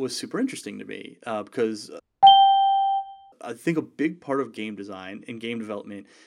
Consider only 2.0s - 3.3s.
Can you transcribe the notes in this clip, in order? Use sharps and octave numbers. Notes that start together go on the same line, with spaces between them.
G5 G7